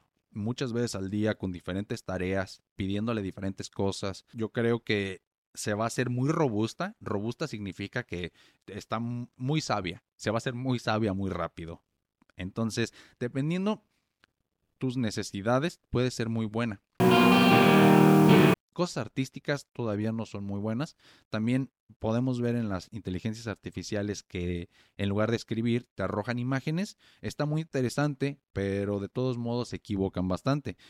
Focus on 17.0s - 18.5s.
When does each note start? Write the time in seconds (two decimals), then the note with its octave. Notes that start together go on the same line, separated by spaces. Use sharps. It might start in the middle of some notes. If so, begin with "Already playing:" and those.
Already playing: B2 F#3 A#3
17.11 F4
17.32 G4
17.51 D#3 G3 A#3
18.29 D3 F#3 A3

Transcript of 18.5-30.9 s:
Cosas artísticas todavía no son muy buenas. También podemos ver en las inteligencias artificiales que en lugar de escribir te arrojan imágenes. Está muy interesante, pero de todos modos se equivocan bastante.